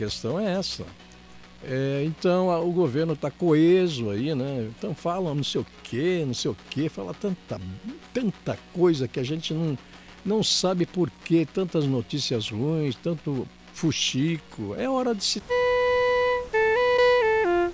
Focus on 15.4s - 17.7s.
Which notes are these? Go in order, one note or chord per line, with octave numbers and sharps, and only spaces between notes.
B4
A4
B4
B4
A4
F4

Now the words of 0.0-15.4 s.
questão é essa. É, então a, o governo está coeso aí, né? Então fala não sei o que, não sei o que, fala tanta, tanta coisa que a gente não, não sabe por que, tantas notícias ruins, tanto fuxico. É hora de se